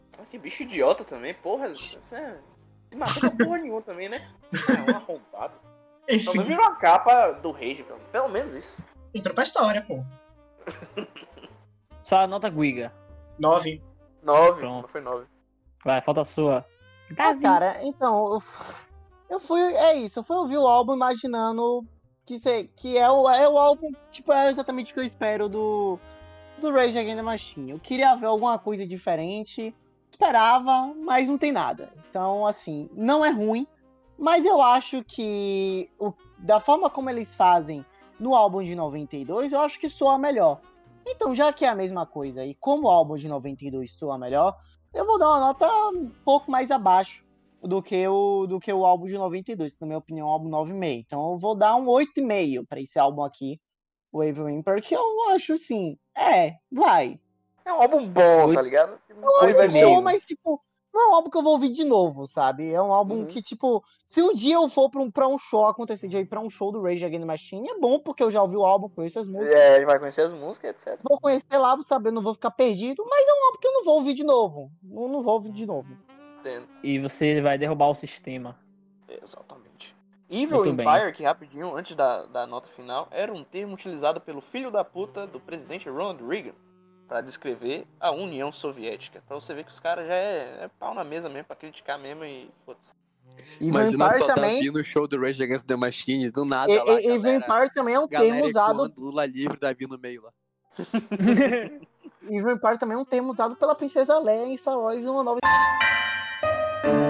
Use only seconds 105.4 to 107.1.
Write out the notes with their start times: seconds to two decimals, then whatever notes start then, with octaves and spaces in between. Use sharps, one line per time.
105.43 A5 C6 A6
105.81 G6 A#6 B6 D7 F#7
106.43 D#5
106.84 D3 A3 D4